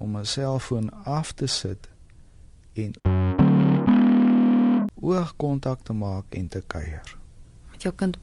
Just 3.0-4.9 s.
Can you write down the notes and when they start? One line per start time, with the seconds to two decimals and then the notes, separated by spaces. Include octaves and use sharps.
3.06 F#2
3.39 D3 F#3 A3 C4
3.87 G#3 B3